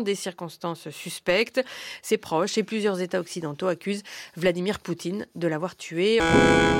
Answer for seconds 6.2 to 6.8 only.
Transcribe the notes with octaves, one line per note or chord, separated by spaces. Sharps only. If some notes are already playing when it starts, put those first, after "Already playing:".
Already playing: E3
F2 C#3 F3 G#3 B3